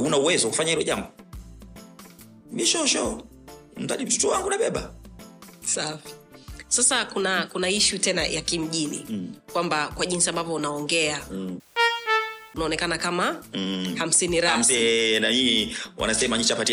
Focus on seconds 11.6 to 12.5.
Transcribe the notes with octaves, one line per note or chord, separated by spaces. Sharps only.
A#4
A4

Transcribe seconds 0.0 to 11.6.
una uwezo kufanya hilo jambo. Mishosho mtaji mtoto wangu nabeba. Safi. Sasa kuna kuna ishu tena ya kimjini. Mm. kwamba kwa jinsi ambavyo unaongea mm.